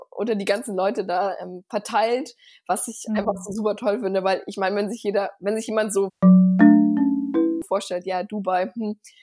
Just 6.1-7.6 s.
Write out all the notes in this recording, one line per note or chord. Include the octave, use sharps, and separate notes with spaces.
F#3
A3 D4
C#4
E4 B4